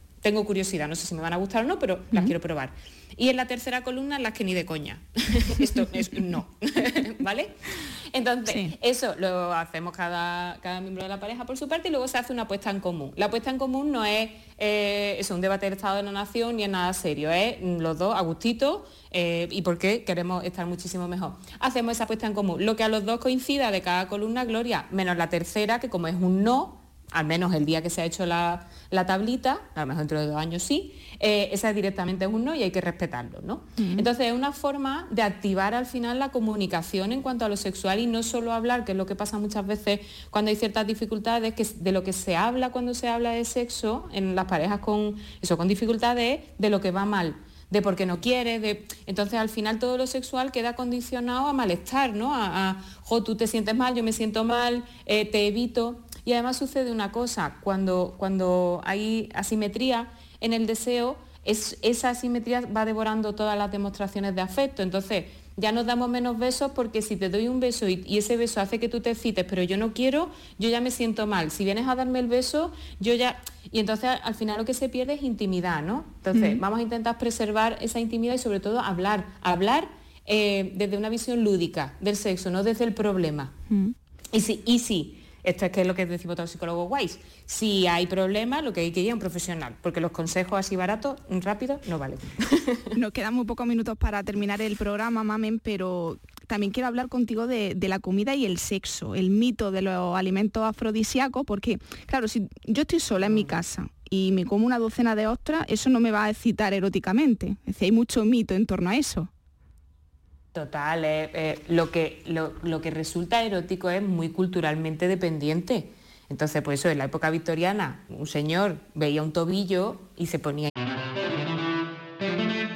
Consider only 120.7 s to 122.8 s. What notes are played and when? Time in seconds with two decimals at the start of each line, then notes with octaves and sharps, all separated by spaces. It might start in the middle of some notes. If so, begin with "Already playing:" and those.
120.77 B2
120.87 C3
120.97 C3
121.16 G3
121.23 F3
121.30 E3
121.37 D3
121.47 E3
121.58 E3
122.21 G3
122.28 F3
122.38 A3
122.49 A3